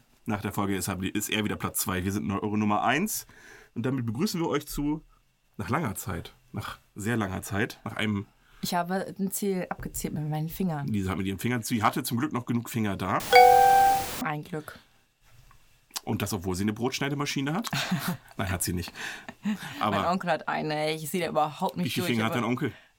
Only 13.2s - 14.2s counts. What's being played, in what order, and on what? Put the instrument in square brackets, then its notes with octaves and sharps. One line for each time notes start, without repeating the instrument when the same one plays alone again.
[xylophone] B4 F#5 [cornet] G5